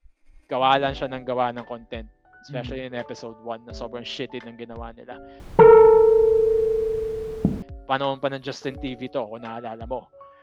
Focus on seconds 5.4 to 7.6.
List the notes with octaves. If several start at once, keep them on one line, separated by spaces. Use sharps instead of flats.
A4 A#4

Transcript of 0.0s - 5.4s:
Gawa lang siya ng gawa ng content. Especially in episode 1 na sobrang shitty ng ginawa nila.